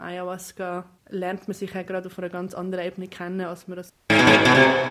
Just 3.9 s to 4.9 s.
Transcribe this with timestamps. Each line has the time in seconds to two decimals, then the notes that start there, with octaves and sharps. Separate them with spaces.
4.10 G#2
4.19 B2
4.27 G#2
4.45 B2
4.55 C3